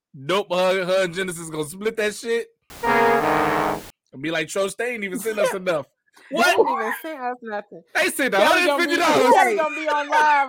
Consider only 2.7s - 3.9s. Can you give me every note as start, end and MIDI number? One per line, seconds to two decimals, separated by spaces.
2.84 3.17 49
2.84 3.17 58
2.84 3.17 59
2.84 3.17 68
2.84 3.17 70
3.19 3.72 40
3.19 3.72 44
3.19 3.72 50
3.19 3.72 51